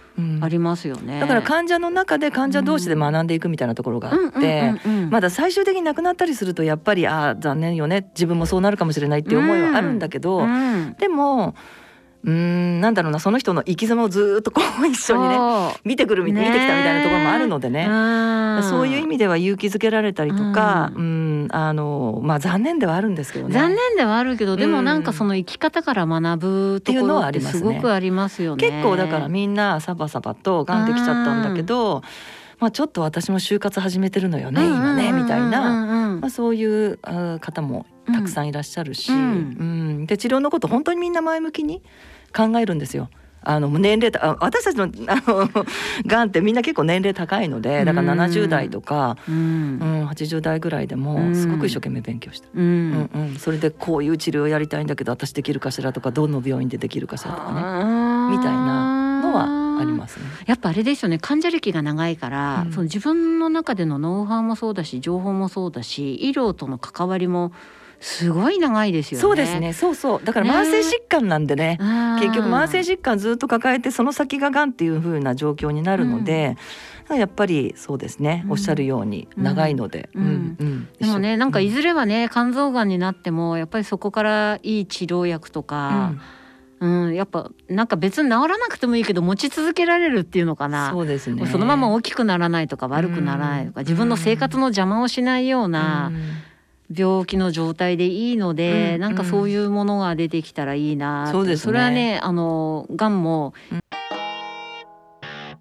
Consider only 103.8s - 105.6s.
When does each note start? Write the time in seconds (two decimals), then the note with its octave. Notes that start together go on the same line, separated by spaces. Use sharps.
103.93 G4 A#4
104.11 E3 G#3
105.23 D2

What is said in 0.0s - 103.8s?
うん。ありますよね。だから患者の中で患者同士で学んでいくみたいなところがあって、まだ最終的に亡くなったりするとやっぱりああ残念よね。自分もそうなるかもしれないっていう思いはあるんだけど、うん。でもうーんなんだろうなその人の生き様をずーっとこう一緒にね見てくる見てきたみたいなところもあるのでね。うん。そういう意味では勇気づけられたりとか、ううん、あのまあ残念ではあるんですけどね。残念ではあるけどでもなんかうんその生き方から学ぶとこっていうのろってはありますごくありますよね。結構だからみんなサバサバとがんできちゃったんだけど、まあちょっと私も就活始めてるのよね、今ねみたいな、なまあ、そういう方もたくさんいらっしゃるし、ううんん。で治療のこと本当にみんな前向きに考えるんですよ。あの年齢たあ私たちのあの がんってみんな結構年齢高いのでだからうん70代とか、うん。うん、80代ぐらいでうん。もすごく一生懸命勉強してる。ううんんうん、それでこういう治療をやりたいんだけど私できるかしらとかどの病院でできるかしらとかね。みたいなのはありますね。やっぱあれですよね。患者歴が長いから、うん。その自分の中でのノウハウもそうだし情報もそうだし医療との関わりもすごい長いですよね。そうですね。そうそう。だから慢性疾患なんでね。結局慢性疾患ずっと抱えてその先ががんっていう風な状況になるので、やっぱりそうですね、うん。おっしゃるように長いので、うん。うん。でもねなんかいずずれはね肝臓がんになってもやっぱりそこからいい治療薬とか、うん。やっぱなんか別に治らなくてもいいけど持ち続けられるっていうのかな。そうですね。そのまま大きくならないとか悪くならないとか、うん自分の生活の邪魔をしないような病気の状態でいいので、うんなんかそういうものが出てきたらいいなうですね。それはねあのがんもうん。